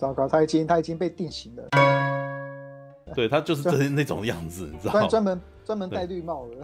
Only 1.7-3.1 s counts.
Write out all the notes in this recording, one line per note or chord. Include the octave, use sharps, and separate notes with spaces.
C#3 C#5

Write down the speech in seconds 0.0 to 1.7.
糟糕，他已经他已经被定型了。